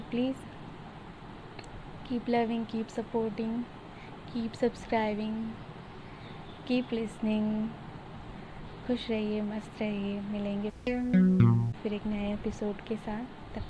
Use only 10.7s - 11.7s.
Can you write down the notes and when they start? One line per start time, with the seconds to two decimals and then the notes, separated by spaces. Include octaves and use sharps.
10.87 B3
11.14 F#3
11.40 A#2